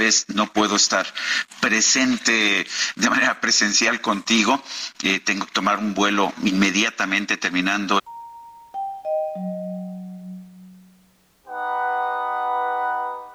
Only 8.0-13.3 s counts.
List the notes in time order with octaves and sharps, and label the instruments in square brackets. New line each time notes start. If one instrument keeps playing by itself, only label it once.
[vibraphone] A#5
G5
D#5
F#3
[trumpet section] B3 D#4 G4 B4 F#5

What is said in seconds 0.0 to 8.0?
vez no puedo estar presente de manera presencial contigo. Eh, tengo que tomar un vuelo inmediatamente terminando